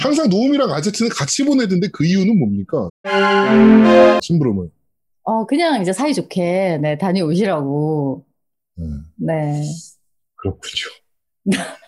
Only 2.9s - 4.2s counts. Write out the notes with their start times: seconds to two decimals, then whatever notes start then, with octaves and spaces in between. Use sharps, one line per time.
3.04 G3 G#5 C6 F6 F#6
3.42 C3 A3
3.82 F4 C5 D#5 G#5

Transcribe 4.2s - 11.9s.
심부름을. 어, 그냥 이제 사이좋게, 네, 다녀오시라고. 네, 네. 그렇군요.